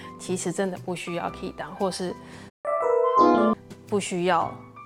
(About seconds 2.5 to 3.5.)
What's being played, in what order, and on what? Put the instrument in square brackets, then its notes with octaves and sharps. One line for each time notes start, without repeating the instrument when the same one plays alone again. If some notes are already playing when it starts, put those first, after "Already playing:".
[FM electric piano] D5 E5
A#4 B4 E5
[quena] C6
[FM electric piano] B3 D#4 G#4 [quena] F4
[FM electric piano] A3 D5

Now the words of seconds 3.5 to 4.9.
不需要